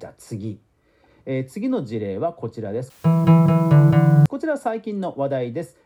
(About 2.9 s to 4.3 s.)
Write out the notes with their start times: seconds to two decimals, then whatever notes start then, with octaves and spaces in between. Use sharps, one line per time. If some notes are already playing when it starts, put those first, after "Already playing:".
3.04 E3
3.27 E3
3.48 E3
3.71 D3
3.92 D3